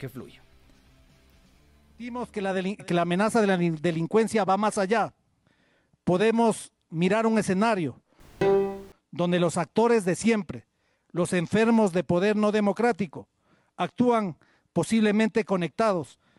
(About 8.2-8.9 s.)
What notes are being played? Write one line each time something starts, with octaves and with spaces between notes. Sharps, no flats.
G3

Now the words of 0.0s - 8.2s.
Que fluya. Sentimos que la, que la amenaza de la delincuencia va más allá. Podemos mirar un escenario